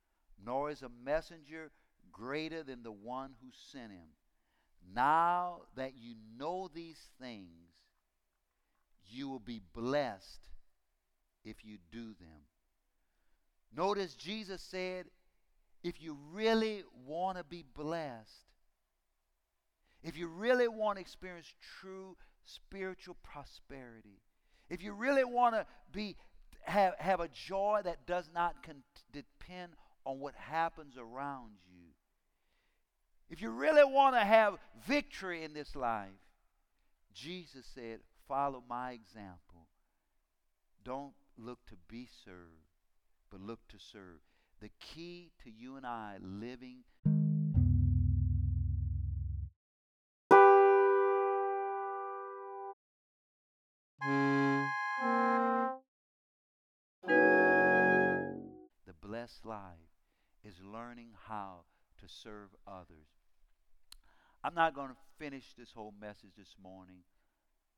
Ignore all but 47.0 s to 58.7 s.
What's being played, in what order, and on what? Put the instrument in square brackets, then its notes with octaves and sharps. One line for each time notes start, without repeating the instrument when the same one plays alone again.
[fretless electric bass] D#3 G#3
C#2 F#2 C3 B3
[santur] G4 B4
[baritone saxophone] C#3 [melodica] G#5 C6
[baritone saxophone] A#3 [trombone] C4
[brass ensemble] F#1 [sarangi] F#3 [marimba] D#4 B4 [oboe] G#5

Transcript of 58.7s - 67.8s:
the blessed life is learning how to serve others. I'm not going to finish this whole message this morning.